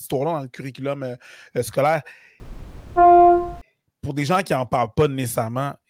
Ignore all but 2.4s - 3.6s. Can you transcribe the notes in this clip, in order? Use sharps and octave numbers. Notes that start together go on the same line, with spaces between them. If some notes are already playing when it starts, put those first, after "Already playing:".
F4